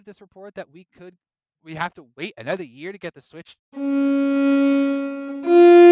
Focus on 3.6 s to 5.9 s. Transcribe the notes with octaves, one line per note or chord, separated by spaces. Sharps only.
C#4
F4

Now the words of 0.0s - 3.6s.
this report that we could we have to wait another year to get the Switch